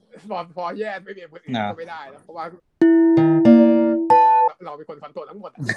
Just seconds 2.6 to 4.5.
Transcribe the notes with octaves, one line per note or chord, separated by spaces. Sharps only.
E4
D#3
A#3 D5
B4 A5